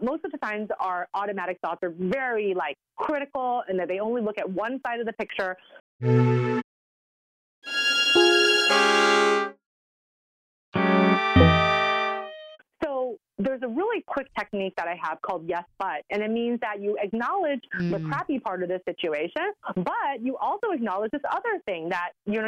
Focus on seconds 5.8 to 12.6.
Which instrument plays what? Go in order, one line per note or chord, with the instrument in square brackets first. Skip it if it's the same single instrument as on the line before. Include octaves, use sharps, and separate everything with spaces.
[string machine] B2 A4
[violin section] F6 G#6
[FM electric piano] F4 G#4
[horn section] G#3 C#4 G4
[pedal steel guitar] F#3 G#3 C#4 [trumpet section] A3 G4 D6
[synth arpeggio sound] F2 E3 [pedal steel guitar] D#5